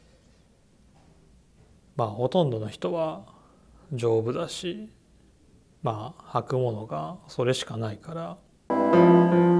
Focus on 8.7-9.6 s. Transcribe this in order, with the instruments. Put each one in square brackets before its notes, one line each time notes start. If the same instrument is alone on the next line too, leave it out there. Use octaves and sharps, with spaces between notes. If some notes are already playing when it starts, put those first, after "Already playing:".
Already playing: [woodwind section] G2 E3 G#3 C4 E4
[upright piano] F3
F3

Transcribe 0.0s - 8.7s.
まあほとんどの人は丈夫だしまあ履くものがそれしかないから